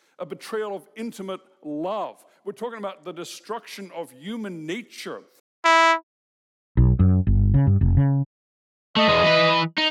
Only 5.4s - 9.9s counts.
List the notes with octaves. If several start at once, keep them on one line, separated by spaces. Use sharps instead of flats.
E4
B1
F#2
G1
C#3
G2
F1
C#3
A3 D#5
E2 G#3
E3 B4
D#4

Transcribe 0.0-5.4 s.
a betrayal of intimate love. We're talking about the destruction of human nature.